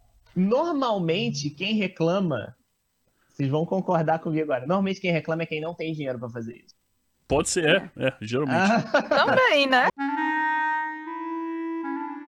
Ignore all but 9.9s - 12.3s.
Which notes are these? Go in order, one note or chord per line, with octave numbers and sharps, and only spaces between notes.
C#4
D4
D#4
E4
C#4
D4